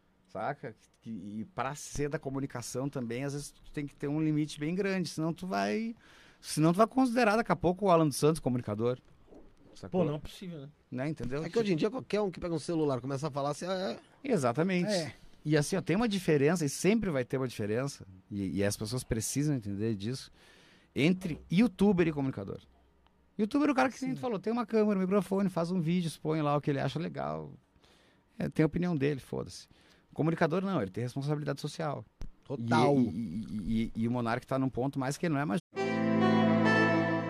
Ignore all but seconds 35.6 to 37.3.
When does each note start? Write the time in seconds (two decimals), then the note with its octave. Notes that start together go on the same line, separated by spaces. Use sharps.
35.76 A2 E3 A3 C4 E4 G4
36.20 F#4
36.65 A4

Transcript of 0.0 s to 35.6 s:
saca? E para ser da comunicação também, às vezes, tu tem que ter um limite bem grande, senão tu vai... Senão tu vai considerar daqui a pouco o Alan dos Santos comunicador. Sacou? Pô, não é possível, né? Né, entendeu? é que hoje em dia qualquer um que pega um celular começa a falar assim, ah, é, Exatamente. É. E assim, ó, tem uma diferença, e sempre vai ter uma diferença, e, e as pessoas precisam entender disso, entre youtuber e comunicador. Youtuber é o cara que, tu falou, tem uma câmera, um microfone, faz um vídeo, expõe lá o que ele acha legal. É, tem a opinião dele, foda-se. Comunicador não, ele tem responsabilidade social. total. E, e- e- e- o Monark tá num ponto mais que ele não é mais